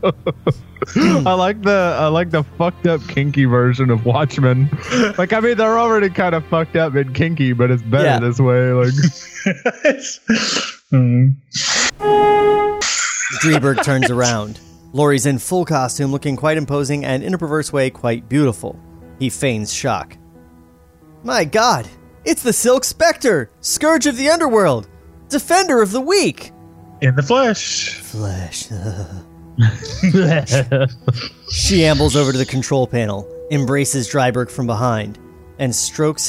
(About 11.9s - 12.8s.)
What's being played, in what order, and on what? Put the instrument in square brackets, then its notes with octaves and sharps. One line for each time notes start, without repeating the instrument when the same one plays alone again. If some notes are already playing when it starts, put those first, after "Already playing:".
[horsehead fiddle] G#4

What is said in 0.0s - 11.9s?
I like the I like the fucked up kinky version of Watchmen. Like I mean they're already kind of fucked up and kinky, but it's better Yeah. this way. Like Hmm.